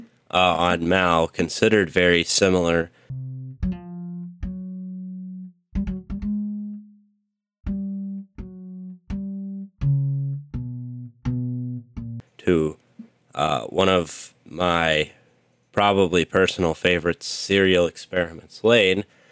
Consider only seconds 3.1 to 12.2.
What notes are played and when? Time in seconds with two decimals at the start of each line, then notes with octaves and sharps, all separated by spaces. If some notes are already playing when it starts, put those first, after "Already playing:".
Already playing: C3
3.63 F#3
3.72 F3
4.43 F#3
5.75 G3
5.87 F#3
6.10 G3
6.22 G#3
7.66 G3
8.38 F#3
9.10 G3
9.81 C#3
10.54 B2
11.25 B2
11.97 A#2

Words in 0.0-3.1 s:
uh, on Mal considered very similar